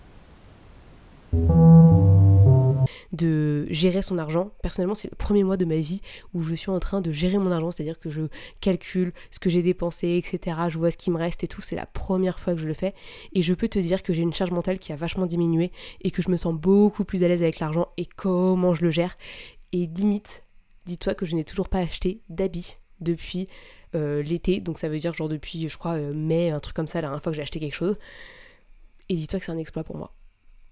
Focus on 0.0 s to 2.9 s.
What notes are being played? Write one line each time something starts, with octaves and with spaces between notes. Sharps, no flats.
E2
E3
G2
C3